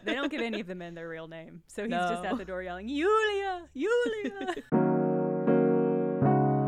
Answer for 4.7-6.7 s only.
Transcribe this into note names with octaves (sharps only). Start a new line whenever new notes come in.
D#3 F#3 A#3 C#4
D#3 F#3 A#3 C#4
C#3 G#3 D#4 F#4